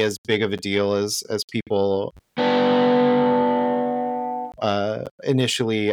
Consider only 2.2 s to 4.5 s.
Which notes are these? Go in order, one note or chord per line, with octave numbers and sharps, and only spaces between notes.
B3 D4